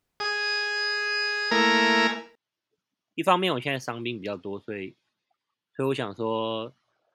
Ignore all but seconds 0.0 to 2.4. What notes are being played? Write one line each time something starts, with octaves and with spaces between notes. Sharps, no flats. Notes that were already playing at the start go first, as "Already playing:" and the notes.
G#4 D#6
A3 A#3 E4 A#4 G#5 A#5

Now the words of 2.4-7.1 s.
一方面我现在伤兵比较多，所以所以我想说，